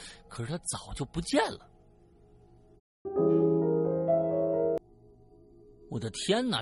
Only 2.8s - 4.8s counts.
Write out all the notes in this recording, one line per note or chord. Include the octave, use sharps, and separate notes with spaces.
G4
E3 G3 C#4 E4 G#4
G#4
A#4
C5
E5
C#5
A#4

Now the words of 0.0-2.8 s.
可是他早就不见了。